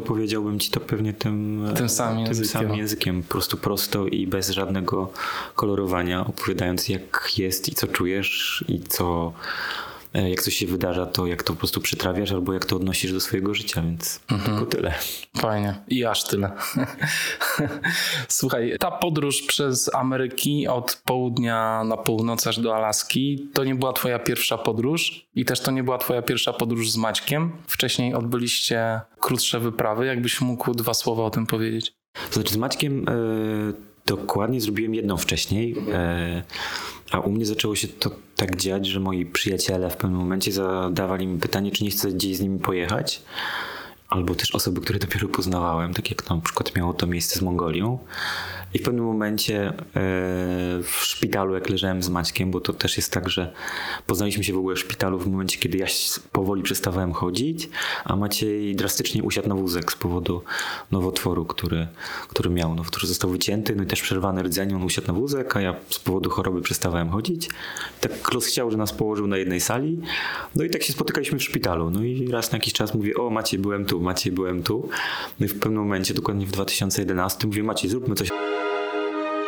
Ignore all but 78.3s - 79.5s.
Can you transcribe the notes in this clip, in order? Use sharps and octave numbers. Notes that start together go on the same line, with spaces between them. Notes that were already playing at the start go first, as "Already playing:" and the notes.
Already playing: D#4 G#4 B4 F5
D#4 G#4 D#5